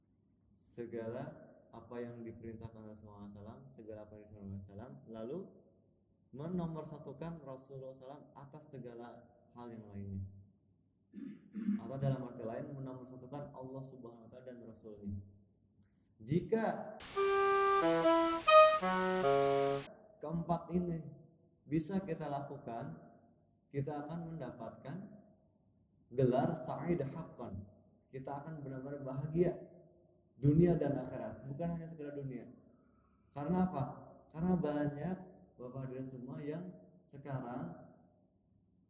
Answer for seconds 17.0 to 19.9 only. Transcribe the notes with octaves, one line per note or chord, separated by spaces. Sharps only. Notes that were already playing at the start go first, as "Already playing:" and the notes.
G4
E3
E4
D#5
F#3
C#3